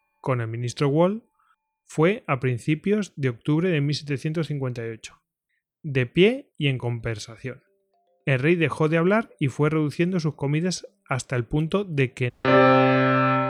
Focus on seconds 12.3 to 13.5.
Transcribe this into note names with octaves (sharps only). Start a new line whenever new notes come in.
C3 D5